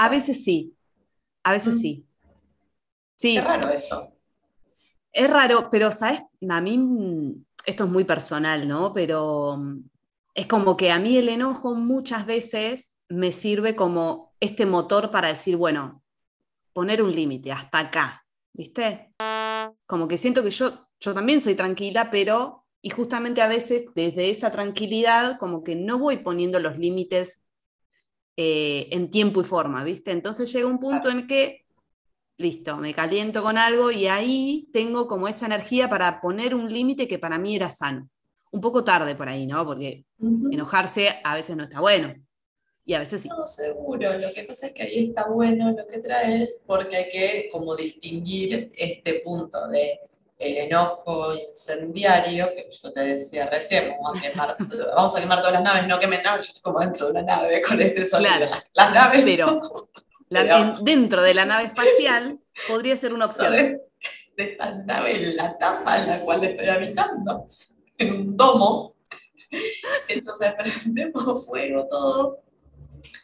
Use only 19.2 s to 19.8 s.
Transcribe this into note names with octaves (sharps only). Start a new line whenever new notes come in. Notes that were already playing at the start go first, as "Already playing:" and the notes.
Already playing: A3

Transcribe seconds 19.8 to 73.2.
Como que siento que yo, yo también soy tranquila, pero, y justamente a veces desde esa tranquilidad, como que no voy poniendo los límites eh, en tiempo y forma, ¿viste? Entonces llega un punto en que, listo, me caliento con algo y ahí tengo como esa energía para poner un límite que para mí era sano. Un poco tarde por ahí, ¿no? Porque enojarse a veces no está bueno. Y a veces sí. No, seguro. Lo que pasa es que ahí está bueno lo que traes porque hay que como distinguir este punto de el enojo incendiario, que yo te decía recién, vamos a quemar, vamos a quemar todas las naves, no quemen naves, yo estoy como dentro de una nave con este sonido. Claro. Las naves Pero no. La- Pero- en- dentro de la nave espacial podría ser una opción. de, de esta nave en la tapa en la cual estoy habitando, en un domo. Entonces prendemos fuego todo.